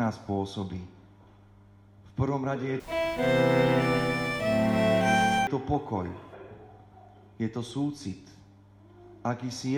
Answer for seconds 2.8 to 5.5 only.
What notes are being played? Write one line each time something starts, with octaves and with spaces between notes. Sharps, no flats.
E4
C3 E3 B3 C5
D5
A2 F#3 A3 C4 E5
E5
G5